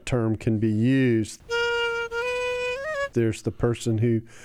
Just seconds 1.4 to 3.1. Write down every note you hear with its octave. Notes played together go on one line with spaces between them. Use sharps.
A#4
A#4
B4
C#5
D#5
C#5